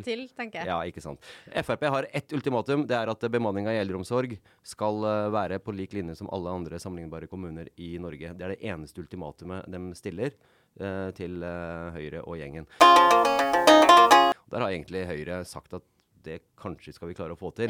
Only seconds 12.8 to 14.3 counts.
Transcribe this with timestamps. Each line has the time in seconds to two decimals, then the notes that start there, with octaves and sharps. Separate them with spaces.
12.81 C#3 F4
12.96 F3
13.11 A#3
13.25 C#4
13.39 C#3
13.53 F3
13.67 C#3 D#4
13.82 F#3
13.89 F4
13.97 A#3
14.11 C#4 F4 G#4